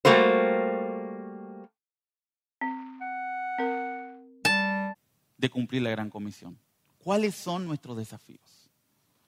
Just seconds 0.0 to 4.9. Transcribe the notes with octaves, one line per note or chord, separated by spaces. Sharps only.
G3 A3 A#3 F#4 C5
C4
F#5
C4 A#4
G3 A5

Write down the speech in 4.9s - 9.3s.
de cumplir la gran comisión? ¿Cuáles son nuestros desafíos?